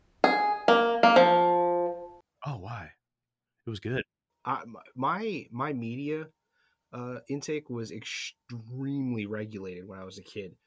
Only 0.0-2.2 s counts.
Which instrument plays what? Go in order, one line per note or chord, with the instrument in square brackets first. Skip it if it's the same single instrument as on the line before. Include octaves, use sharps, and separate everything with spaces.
[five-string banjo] G#4
A#3
A#3
F3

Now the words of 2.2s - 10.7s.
Oh, why? It was good. I, my my media uh, intake was extremely regulated when I was a kid.